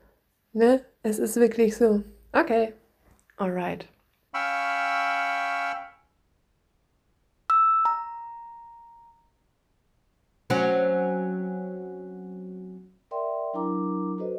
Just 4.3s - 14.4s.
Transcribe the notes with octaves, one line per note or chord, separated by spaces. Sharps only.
C#4 F5 G5 B5 C#6 E6
E6
A#5
F#3 C4 C#4
A#4 D5 E5 G5 C6
F#3 D4 E4 A#4 A#5 D6
F#4 A4 B4 C5 D#5